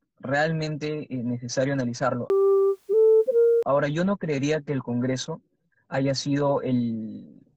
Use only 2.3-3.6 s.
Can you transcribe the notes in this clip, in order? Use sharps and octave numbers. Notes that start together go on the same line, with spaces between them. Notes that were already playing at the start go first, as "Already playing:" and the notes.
Already playing: G4
G4
A4
C5
A#4